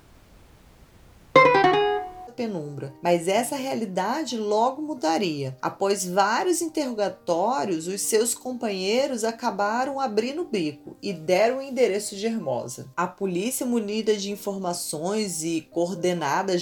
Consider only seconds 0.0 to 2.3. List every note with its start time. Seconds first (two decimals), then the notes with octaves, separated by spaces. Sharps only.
1.36 C5
1.45 B4
1.54 G4
1.64 F#4
1.73 G#4